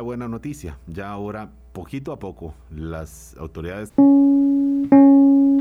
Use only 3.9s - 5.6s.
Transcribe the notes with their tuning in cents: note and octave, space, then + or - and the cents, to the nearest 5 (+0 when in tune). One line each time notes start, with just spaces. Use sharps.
C#4 +10
C#4 -5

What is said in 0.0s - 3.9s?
buena noticia. Ya ahora, poquito a poco, las autoridades